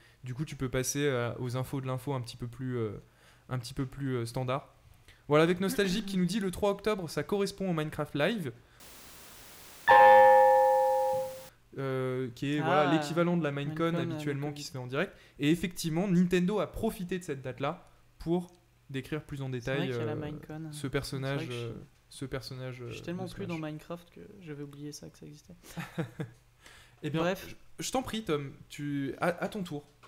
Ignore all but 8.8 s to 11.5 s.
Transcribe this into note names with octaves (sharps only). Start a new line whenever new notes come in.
C5 G#5 A#5 A6